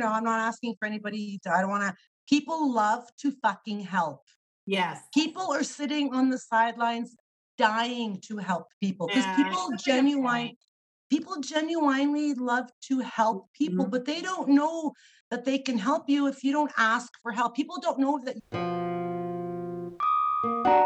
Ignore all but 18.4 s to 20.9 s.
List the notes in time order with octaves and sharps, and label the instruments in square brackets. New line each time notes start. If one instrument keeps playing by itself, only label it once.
[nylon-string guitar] B2 F3
[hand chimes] D6 D#6
[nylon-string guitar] A#3
[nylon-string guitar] D4 F#4 [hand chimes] F#5 A#5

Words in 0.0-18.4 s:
no, i'm not asking for anybody to, i don't want to people love to fucking help. Yes. People are sitting on the sidelines dying to help people because yeah, people genuine people genuinely love to help people mm-hmm. but they don't know that they can help you if you don't ask for help people don't know that